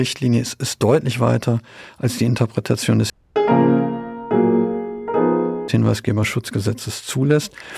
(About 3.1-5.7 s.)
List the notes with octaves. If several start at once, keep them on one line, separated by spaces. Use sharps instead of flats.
G#4
C#3 F3 A#3 A#4
A#2 F#3 A#3 G#4
A#4
F3 B3 D#4 G#4